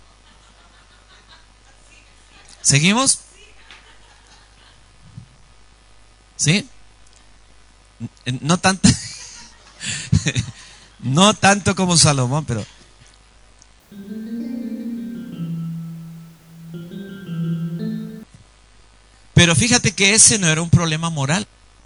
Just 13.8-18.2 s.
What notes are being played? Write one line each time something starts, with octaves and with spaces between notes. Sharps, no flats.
G3
G3
A3
A#3
D4
C4
A3
A#3
G3
F3
E3
F3
G3
F3
E3
F3
A3